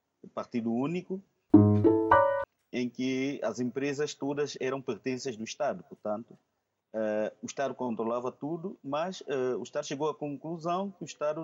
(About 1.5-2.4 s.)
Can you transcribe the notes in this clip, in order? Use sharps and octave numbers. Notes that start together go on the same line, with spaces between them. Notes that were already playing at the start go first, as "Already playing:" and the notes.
G#2
E4 A4
C#5 D5 A#5 B5 D6 F#6